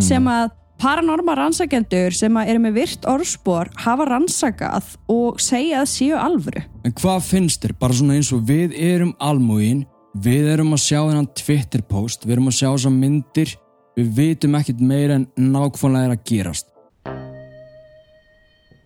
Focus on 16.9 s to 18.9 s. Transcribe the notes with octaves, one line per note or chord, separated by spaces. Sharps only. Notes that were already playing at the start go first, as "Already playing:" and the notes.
C2 C3 D#5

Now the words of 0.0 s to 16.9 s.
sem að paranorma rannsakendur sem eru með virt orðspor hafa rannsakað og segja að séu alvöru En hvað finnst þér? Bara svona eins og við erum almúin, við erum að sjá þennan Twitter-post, við erum að sjá þessar myndir, við vitum ekkit meira en nákvæmlega er að gerast.